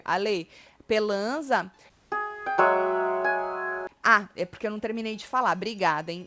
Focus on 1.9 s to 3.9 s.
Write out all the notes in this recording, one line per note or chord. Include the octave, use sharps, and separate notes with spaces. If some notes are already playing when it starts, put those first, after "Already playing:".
G#4
G5
F#3 G#3 E5 C#6
G#5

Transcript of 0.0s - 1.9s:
A lei. Pelanza.